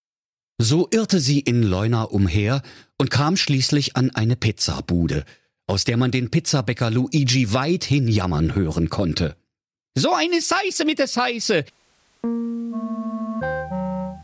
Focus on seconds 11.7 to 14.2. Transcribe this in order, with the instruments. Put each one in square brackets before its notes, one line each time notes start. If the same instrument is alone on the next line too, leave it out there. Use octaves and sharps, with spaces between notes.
[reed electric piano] A#3
[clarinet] A3
[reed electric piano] D#2 G5 [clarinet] C5
[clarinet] F#3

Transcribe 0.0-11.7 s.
So irrte sie in Leuna umher und kam schließlich an eine Pizzabude, aus der man den Pizzabäcker Luigi weithin jammern hören konnte. So eine Seiße mit der Seiße.